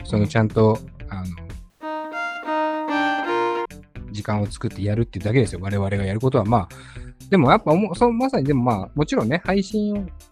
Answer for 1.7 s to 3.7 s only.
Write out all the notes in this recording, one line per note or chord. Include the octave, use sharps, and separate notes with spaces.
D#4
F5
D#4
D4 G5
F4 A#4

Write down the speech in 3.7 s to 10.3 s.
時間を作ってやるっていうだけですよ。我々がやることはまあ。でもやっぱそう、まさにでもまあ、もちろんね、配信を、